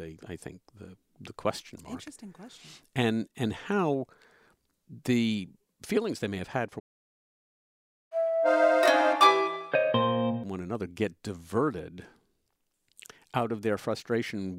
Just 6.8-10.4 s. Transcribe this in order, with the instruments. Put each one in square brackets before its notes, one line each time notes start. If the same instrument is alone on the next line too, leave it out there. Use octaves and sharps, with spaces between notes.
[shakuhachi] E5
[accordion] D#4 C5 F5
[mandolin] C#4 D4 F#4
[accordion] E3 [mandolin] E4 G#5 D6 [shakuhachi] G4
[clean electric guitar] C5 C#5 D#5
A#2 A#4 C5 C6